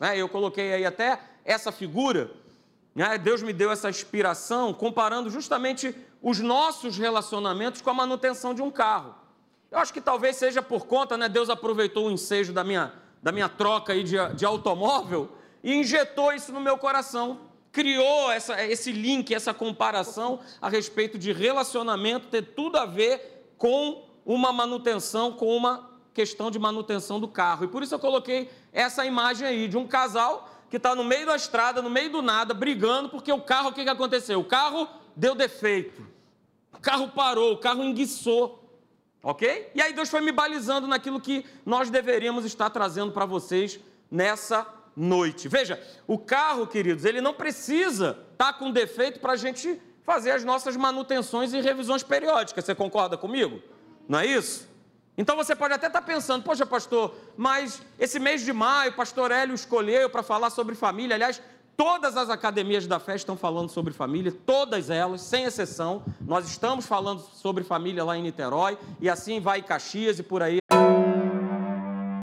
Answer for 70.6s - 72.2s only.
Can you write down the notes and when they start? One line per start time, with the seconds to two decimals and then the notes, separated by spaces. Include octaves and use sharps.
70.71 G2 F#3 A4 B4 E5